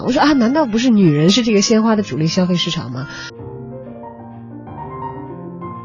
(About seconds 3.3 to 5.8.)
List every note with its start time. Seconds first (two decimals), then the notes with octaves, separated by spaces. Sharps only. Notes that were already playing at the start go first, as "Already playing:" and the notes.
Already playing: A#2 A#4
3.39 C2
3.55 A#3
3.70 A#3 C5
3.86 A#3 D5
4.03 A#3 A#5
4.18 A#2 G5
4.34 A#2
4.51 D4
4.67 D2 G5
4.78 A#5
4.82 C3
4.90 C6
4.98 C3 A#5
5.15 D4
5.30 F3
5.46 F3
5.61 A#2 C6